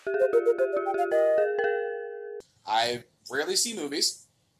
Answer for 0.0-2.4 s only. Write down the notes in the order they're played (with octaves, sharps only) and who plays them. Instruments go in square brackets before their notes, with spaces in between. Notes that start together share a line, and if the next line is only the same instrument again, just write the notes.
[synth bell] G4
G#4
[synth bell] G4 [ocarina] C5
[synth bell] F4 [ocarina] A#4
[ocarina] A#4
[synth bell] G4 [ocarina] C5
[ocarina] D5
[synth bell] F4
[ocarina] G5
[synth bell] G4 [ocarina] F5
[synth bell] A#4 [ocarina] D#5
[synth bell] G#4
A#4
G#4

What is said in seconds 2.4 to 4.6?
I rarely see movies.